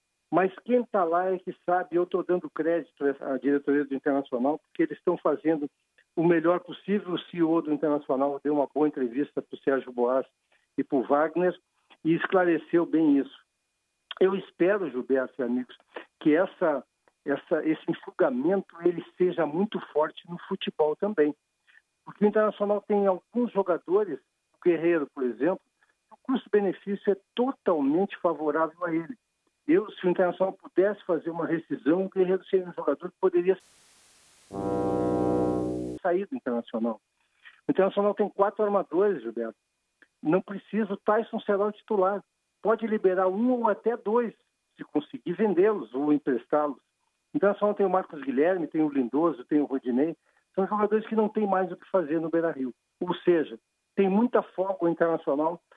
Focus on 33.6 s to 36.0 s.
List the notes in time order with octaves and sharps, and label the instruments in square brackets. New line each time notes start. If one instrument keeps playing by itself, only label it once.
[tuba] B1 [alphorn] G2